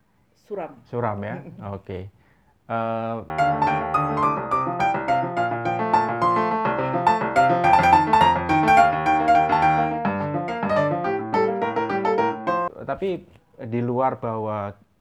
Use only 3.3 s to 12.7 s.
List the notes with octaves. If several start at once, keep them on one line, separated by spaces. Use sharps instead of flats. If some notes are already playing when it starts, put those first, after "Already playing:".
Already playing: D#2
D3 F5
A3
A5
D#2 G5
D#2
D3 D#6
A3
C6
C2 D6
C2
C3 D6
F3
C2 G5
C2
C3 F5
F3
A#2 F5
A#2
F3 G5
A3
A#2 A5
A#2
F3 C6
A3
A3
C2
C3
F3
A3 A5
C2
C3 F5
F3
F2 G5
A5
F2 G5
D#3 A5
A3
A5
F2 A#5
F2
D#3 G5
A3 G5
D#2 F5
D#2
D#3 G5
A#3
F5
D#2 G5
D#2 A5
D#3 G5
A#3
A#3
G2
D3
F3
A#3 F5
G2
D#5
D3 D5
F3
A2 G4
A2
G3 A4
A#3
A2 A#4
A2 A#4
G3 G4
A#3 A4
A2 A#4
A2
F3 C5